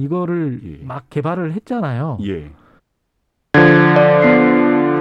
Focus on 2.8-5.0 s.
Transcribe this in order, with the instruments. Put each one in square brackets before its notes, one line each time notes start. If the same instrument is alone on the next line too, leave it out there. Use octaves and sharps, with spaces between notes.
[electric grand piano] D3 F3 [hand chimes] G#6
[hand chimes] D5
B3 C7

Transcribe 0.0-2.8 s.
이거를 예. 막 개발을 했잖아요. 예,